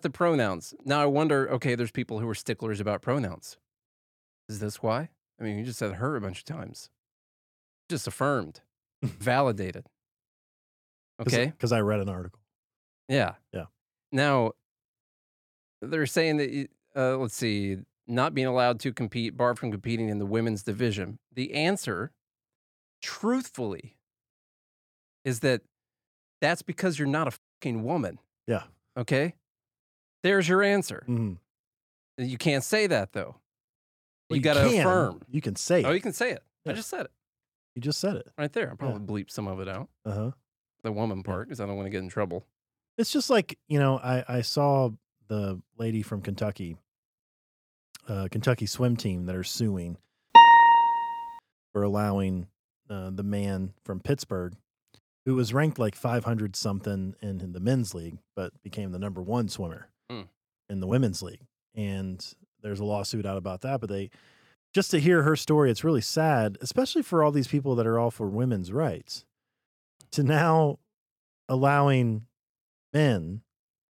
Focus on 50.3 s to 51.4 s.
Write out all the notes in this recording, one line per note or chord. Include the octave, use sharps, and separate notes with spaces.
A#5